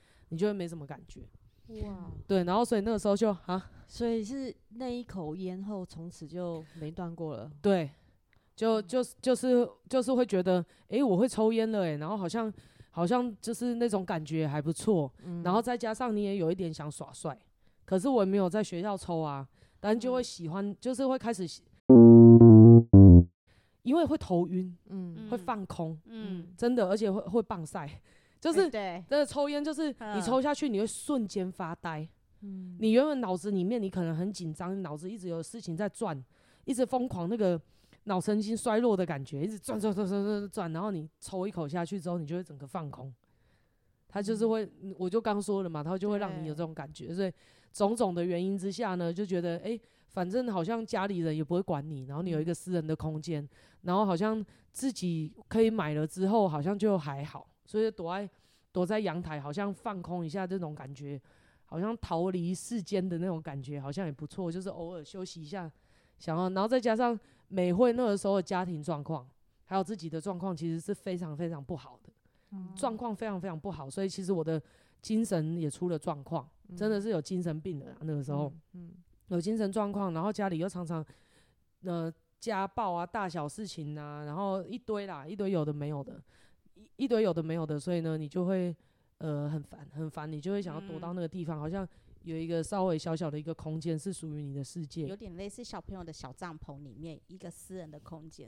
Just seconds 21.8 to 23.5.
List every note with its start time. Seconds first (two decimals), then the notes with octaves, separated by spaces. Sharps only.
21.89 C3
21.95 A#2
22.41 A#2
22.50 A2
22.65 A#2
22.93 G2
23.08 F2